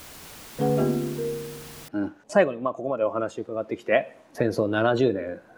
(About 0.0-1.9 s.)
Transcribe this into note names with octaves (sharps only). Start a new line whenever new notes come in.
D3 A3 C#4 G#4 B4 F#5
A#3 B3 F4 G4 D#5 E5
A#4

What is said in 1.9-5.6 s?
うん、最後にまあここまでお話伺ってきて戦争70年